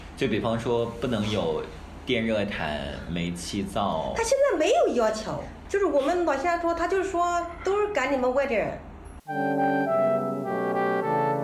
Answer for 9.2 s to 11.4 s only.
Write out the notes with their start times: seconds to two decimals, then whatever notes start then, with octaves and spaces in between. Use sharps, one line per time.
9.28 D3 G3 C#4 G5
9.58 G5
9.86 F#2 C#3 G3 B3 E5
10.44 B2 F#3 A3 C#4 G4
10.74 G4
11.02 C#3 E3 A3 D4 A4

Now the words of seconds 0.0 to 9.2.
就比方说不能有电热毯、煤气灶。他现在没有要求，就是我们老乡说，他就是说都是赶你们外地人。